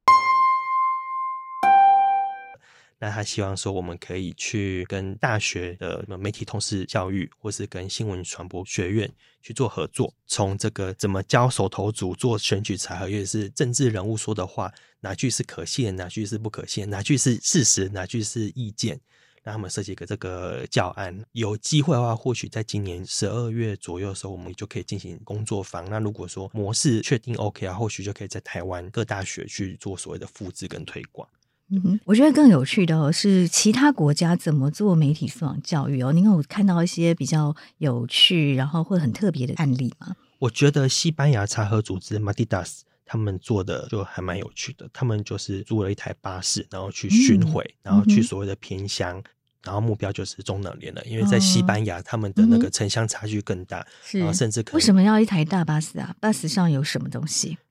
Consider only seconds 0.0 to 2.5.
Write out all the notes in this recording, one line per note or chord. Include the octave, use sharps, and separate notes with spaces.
C6
G5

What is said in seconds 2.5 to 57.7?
嗯那他希望说，我们可以去跟大学的媒体通识教育，或是跟新闻传播学院去做合作，从这个怎么教手头组做选举查核，也是政治人物说的话，哪句是可信，哪句是不可信，哪句是事实，哪句是意见，让他们设计一个这个教案。有机会的话，或许在今年十二月左右的时候，我们就可以进行工作坊。那如果说模式确定 OK 啊，或许就可以在台湾各大学去做所谓的复制跟推广。嗯哼，我觉得更有趣的哦，是其他国家怎么做媒体素养教育哦。您有看到一些比较有趣，然后会很特别的案例吗？我觉得西班牙查核组织 Matidas 他们做的就还蛮有趣的。他们就是租了一台巴士，然后去巡回，嗯、然后去所谓的偏乡，然后目标就是中等年了，因为在西班牙他们的那个城乡差距更大，嗯、然后甚至可能为什么要一台大巴士啊？巴士上有什么东西？